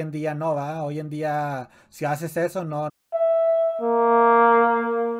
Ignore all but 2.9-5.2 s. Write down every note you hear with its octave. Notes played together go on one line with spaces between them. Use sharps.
E5
A#3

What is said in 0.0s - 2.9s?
en día no va, hoy en día si haces eso no,